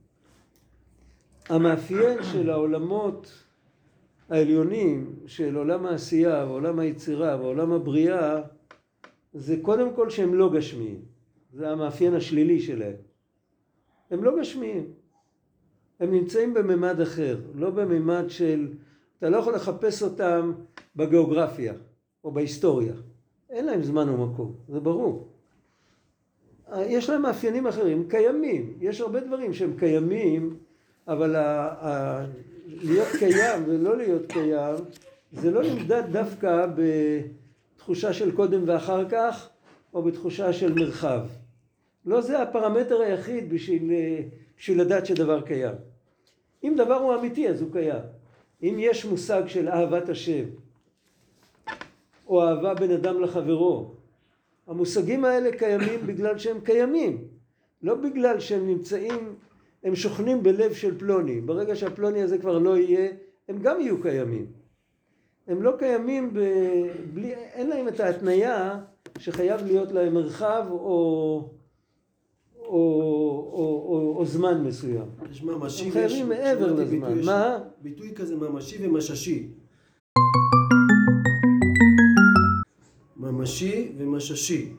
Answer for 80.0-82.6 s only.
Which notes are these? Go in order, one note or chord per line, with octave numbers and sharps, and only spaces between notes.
B2 C6
B2 C#6
B2 D6
B3 F6
G#3 A6
B2
B2 A#6
B3
F#2 B6
B6
A#3 A#6
A#3 G#6
G3 F6
F#2 E6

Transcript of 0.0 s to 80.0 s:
המאפיין של העולמות העליונים, של עולם העשייה ועולם היצירה ועולם הבריאה, זה קודם כל שהם לא גשמיים. זה המאפיין השלילי שלהם. הם לא גשמיים. הם נמצאים בממד אחר, לא בממד של... אתה לא יכול לחפש אותם בגיאוגרפיה או בהיסטוריה. אין להם זמן ומקום, זה ברור. יש להם מאפיינים אחרים, קיימים. יש הרבה דברים שהם קיימים, אבל ה... ה... להיות קיים ולא להיות קיים, זה לא נמדד דווקא בתחושה של קודם ואחר כך, או בתחושה של מרחב. לא זה הפרמטר היחיד בשביל, בשביל לדעת שדבר קיים. אם דבר הוא אמיתי אז הוא קיים. אם יש מושג של אהבת השם, או אהבה בין אדם לחברו, המושגים האלה קיימים בגלל שהם קיימים, לא בגלל שהם נמצאים, הם שוכנים בלב של פלוני. ברגע שהפלוני הזה כבר לא יהיה, הם גם יהיו קיימים. הם לא קיימים, ב... בלי... אין להם את ההתניה שחייב להיות להם מרחב או... או, או, או, או זמן מסוים. יש ממשי הם חייבים מעבר לזמן. ביטוי, מה? ביטוי כזה ממשי ומששי.